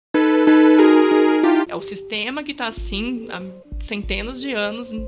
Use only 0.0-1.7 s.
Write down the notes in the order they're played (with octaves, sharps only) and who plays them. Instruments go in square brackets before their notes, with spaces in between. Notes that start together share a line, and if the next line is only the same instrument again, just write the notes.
[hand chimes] D#4 [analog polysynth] A4 B4
[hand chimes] D#4 [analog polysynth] A4 B4
[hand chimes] F#4 [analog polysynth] G#4 A#4
[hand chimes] D#4
[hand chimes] E4 [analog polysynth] F4 G4